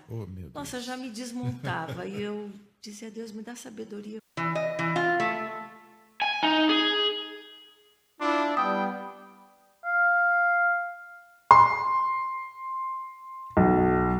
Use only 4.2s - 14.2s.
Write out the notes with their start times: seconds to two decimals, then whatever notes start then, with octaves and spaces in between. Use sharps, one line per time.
4.37 E3
4.55 D#5
4.79 E3
4.96 F4
5.20 A3
6.22 G#5
6.43 D#4
6.69 G#4
8.21 D4 E4 F4 C6 D6
8.57 G3 B3 G5 D#6
9.85 F5
11.51 C6
13.57 B1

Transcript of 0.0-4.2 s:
Oh, Nossa, já me desmontava e eu dizia: Deus me dá sabedoria.